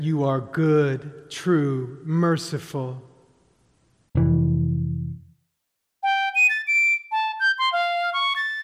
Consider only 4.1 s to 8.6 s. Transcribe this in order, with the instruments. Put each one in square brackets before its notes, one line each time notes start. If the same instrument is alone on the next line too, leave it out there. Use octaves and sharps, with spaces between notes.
[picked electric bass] F1 E3
[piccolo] G5
D#7
A6
D7
A5
G6
C6
F5
C#6
A6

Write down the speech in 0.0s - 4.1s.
you are good, true, merciful,